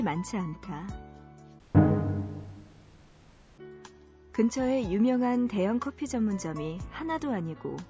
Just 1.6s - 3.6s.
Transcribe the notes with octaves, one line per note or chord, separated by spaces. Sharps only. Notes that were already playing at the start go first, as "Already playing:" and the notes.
G2 D3 D#3 G#3